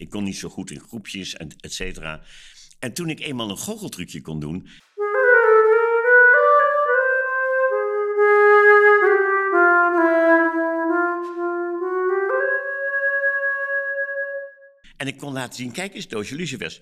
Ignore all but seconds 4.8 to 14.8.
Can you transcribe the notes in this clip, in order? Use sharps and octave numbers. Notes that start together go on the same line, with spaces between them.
G#4
C5
B4
A#4
A4
A4
A#4
B4
D5
C#5
D5
B4
C5
C5
G#4
G#4
F#4
G4
F4
F4
E4
E4
F4
F4
F#4
G4
C5
C#5